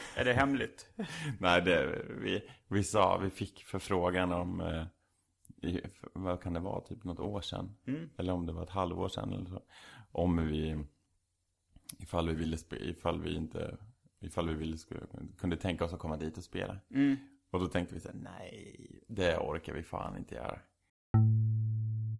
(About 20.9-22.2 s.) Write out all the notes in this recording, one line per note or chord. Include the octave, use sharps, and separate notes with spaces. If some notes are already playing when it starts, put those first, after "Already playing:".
A2